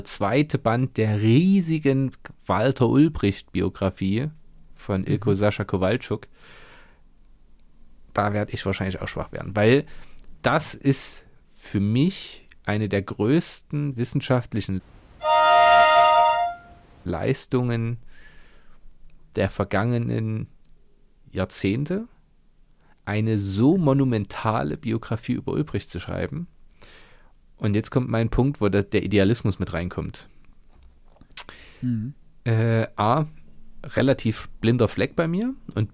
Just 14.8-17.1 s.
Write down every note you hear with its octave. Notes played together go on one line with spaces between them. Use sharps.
D#5 F5 A#5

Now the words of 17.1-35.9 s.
Leistungen der vergangenen Jahrzehnte, eine so monumentale Biografie über Ulbricht zu schreiben. Und jetzt kommt mein Punkt, wo der, der Idealismus mit reinkommt. Mhm. Äh, A, relativ blinder Fleck bei mir und